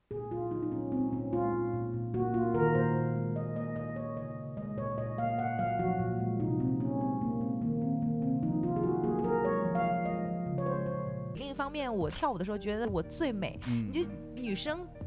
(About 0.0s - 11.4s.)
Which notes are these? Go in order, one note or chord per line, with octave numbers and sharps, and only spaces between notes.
A#2 G#4
F#3 F4
F#3 D#4
D#4
A#2 C#4
G#3 C4
A#2 C#4
G#3 F4
A#2
A#2
A#2
A#3 F#4
A#3 F4
D#3 A#4
A#2 C5
A#2
G#3
A#2 D#5
A#3 D#5
A#2 D#5
A#3 C#5
C#3 D#5
C#3
G#3 D#5
A#2 C#5
A#2 D#5
A#3 F5
A#2 F#5
F#3 F5
F3 F#4
A#2
G#3
C3 D#4
C3 C4
A#3 C#4
G#3 C4
A#2 A#3
G#3 C4
D#3 A#3
D#3 C4
D#3 A#3
C3 C4
F3 D#4
C3 F4
G#4
F#3 F#4
A#3 G#4
G#4
F#3 A#4
G#3 C#5
F3
F5
F3
G#3 D#5
F3
C#3
C#5
G#3 C5
A#2 C#5
A#2